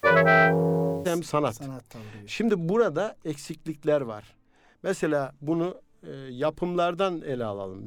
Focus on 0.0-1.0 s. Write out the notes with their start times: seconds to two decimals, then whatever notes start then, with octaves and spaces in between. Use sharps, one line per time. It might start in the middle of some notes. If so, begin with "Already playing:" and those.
0.04 F#2 C#3 E3 B4 D5
0.15 C#5 E5
0.25 E5 G5